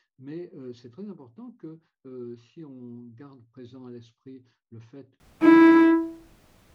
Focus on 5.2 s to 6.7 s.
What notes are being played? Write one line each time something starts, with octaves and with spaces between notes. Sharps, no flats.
E4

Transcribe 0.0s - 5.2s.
Mais euh, c'est très important que euh, si on garde présent à l'esprit le fait